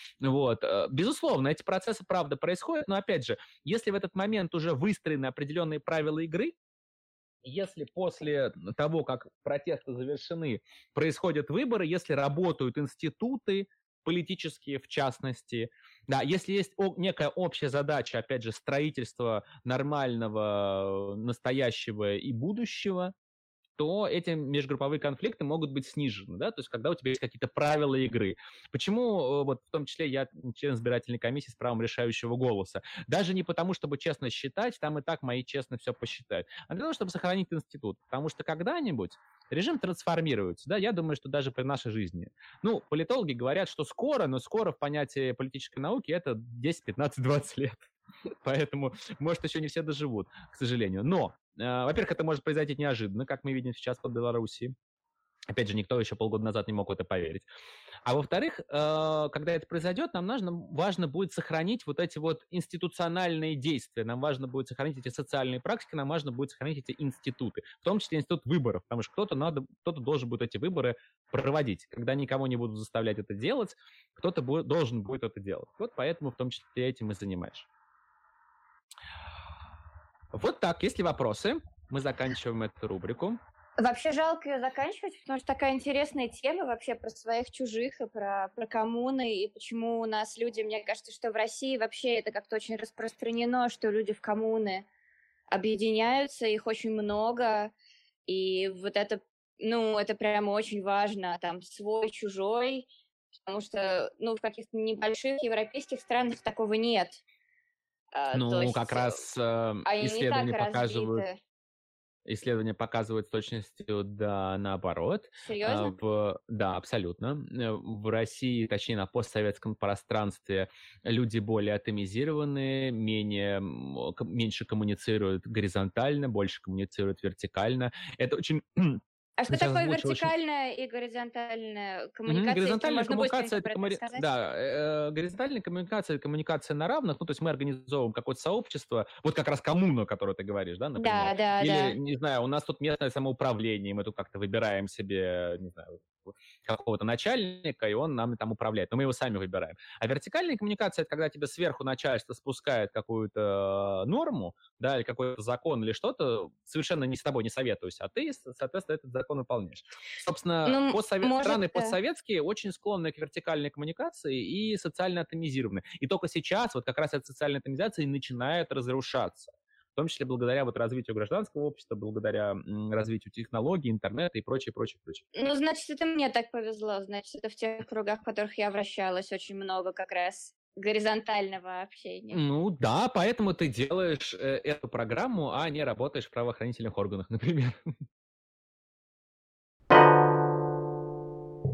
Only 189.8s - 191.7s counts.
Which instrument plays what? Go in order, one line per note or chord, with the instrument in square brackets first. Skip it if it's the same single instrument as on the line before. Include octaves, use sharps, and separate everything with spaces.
[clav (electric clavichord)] D3 F3 F#4 B4 D#5 A#5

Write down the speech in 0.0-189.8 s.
вот, э, безусловно, эти процессы, правда, происходят, но опять же, если в этот момент уже выстроены определенные правила игры, если после того, как протесты завершены, происходят выборы, если работают институты, политические в частности, да, если есть некая общая задача, опять же, строительства нормального, настоящего и будущего, то эти межгрупповые конфликты могут быть снижены, да, то есть когда у тебя есть какие-то правила игры. Почему, э, вот в том числе я член избирательной комиссии с правом решающего голоса? Даже не потому, чтобы честно считать, там и так мои честно все посчитают, а для того, чтобы сохранить институт. Потому что когда-нибудь режим трансформируется, да, я думаю, что даже при нашей жизни. Ну, политологи говорят, что скоро, но скоро в понятии политической науки это 10, 15, 20 лет. Поэтому, может, еще не все доживут, к сожалению. Но, во-первых, это может произойти неожиданно, как мы видим сейчас по Белоруссии. Опять же, никто еще полгода назад не мог в это поверить. А во-вторых, э, когда это произойдет, нам нужно, важно будет сохранить вот эти вот институциональные действия, нам важно будет сохранить эти социальные практики, нам важно будет сохранить эти институты, в том числе институт выборов, потому что кто-то надо, кто-то должен будет эти выборы проводить. Когда никого не будут заставлять это делать, кто-то будет, должен будет это делать. Вот поэтому в том числе этим и занимаешь. Вот так. Есть ли вопросы? Мы заканчиваем эту рубрику. Вообще жалко ее заканчивать, потому что такая интересная тема вообще про своих чужих и про, про коммуны, и почему у нас люди, мне кажется, что в России вообще это как-то очень распространено, что люди в коммуны объединяются, их очень много, и вот это, ну, это прямо очень важно, там, свой, чужой, потому что, ну, в каких-то небольших европейских странах такого нет. А, ну, есть, как раз э, исследования показывают... Исследования показывают с точностью да наоборот. Серьезно? В, да, абсолютно. Э, в России, точнее на постсоветском пространстве, люди более атомизированы, менее, меньше коммуницируют горизонтально, больше коммуницируют вертикально. Это очень а что такое вертикальная очень... и горизонтальная коммуникация? Mm-hmm. Горизонтальная коммуникация это коммуни... да, э, горизонтальная коммуникация коммуникация на равных. Ну, то есть мы организовываем какое-то сообщество, вот как раз коммуну, о которой ты говоришь, да, например. Да, да, Или, да. не знаю, у нас тут местное самоуправление, мы тут как-то выбираем себе, не знаю, какого-то начальника, и он нам там управляет. Но мы его сами выбираем. А вертикальная коммуникация— это когда тебе сверху начальство спускает какую-то норму, да, или какой-то закон или что-то, совершенно не с тобой не советуюсь, а ты, соответственно, этот закон выполняешь. Собственно, ну, постсовет... может, страны постсоветские очень склонны к вертикальной коммуникации и социально атомизированы. И только сейчас вот как раз эта социальная атомизация начинает разрушаться в том числе благодаря вот развитию гражданского общества, благодаря развитию технологий, интернета и прочее, прочее, прочее. Ну, значит, это мне так повезло, значит, это в тех кругах, в которых я вращалась, очень много как раз горизонтального общения. Ну да, поэтому ты делаешь э, эту программу, а не работаешь в правоохранительных органах, например.